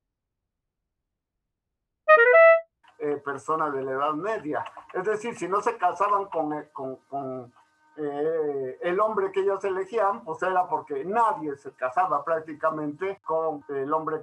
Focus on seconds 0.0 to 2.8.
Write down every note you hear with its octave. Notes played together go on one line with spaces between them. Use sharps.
D#5
A#4
B4
E5